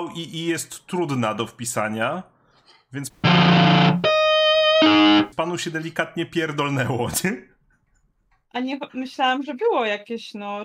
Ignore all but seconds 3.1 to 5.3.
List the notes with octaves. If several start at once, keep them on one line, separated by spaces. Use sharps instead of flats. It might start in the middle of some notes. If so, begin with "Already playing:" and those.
D3 F3
D#5
D#4 G#4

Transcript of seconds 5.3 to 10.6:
panu się delikatnie pierdolnęło, nie? A nie myślałam, że było jakieś, no